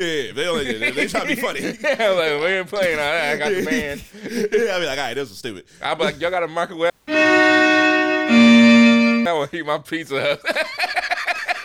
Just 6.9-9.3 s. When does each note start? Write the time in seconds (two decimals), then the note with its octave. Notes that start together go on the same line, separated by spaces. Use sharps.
7.10 D#4 F#4
8.29 A#3 D5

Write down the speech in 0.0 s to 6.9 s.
Yeah, if they only they, they try to be funny. Yeah, like we ain't playing all that. I got the man. yeah, I'll be like, all right, this was stupid. I'll be like, y'all got a microwave.